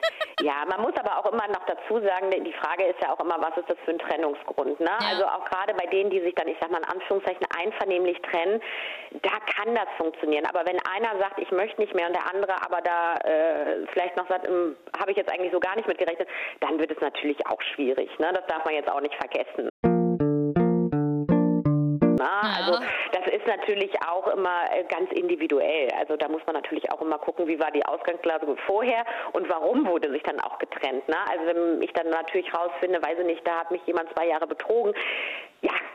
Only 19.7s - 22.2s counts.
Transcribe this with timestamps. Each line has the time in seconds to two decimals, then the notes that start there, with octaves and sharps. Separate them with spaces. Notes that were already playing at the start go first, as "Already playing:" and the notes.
19.84 F3 A#3
20.20 D3
20.56 F3 A#3
20.92 D3
21.29 F3 A#3 D4
21.65 D3
22.02 F3 A#3 D4